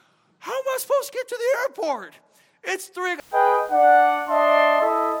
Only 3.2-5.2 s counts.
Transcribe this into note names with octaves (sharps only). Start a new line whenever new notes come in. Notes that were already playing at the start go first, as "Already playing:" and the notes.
G#4 B4 D#5 G5
D4 D5 F#5
D4 D#5 E5 A5 C6
E4 A4 D#5 E5